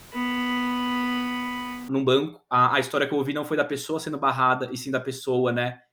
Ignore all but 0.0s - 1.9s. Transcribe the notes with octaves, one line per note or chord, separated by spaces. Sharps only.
B3 B5